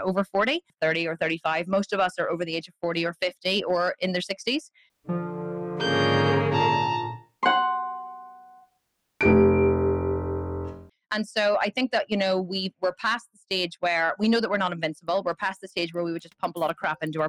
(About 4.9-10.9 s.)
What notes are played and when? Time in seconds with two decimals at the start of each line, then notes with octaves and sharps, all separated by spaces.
5.09 D3 F3
5.80 G#2 C#3 A#3 G6
6.52 A#2 A5 A#5
7.43 F#5 C6
9.21 F1 G4 D7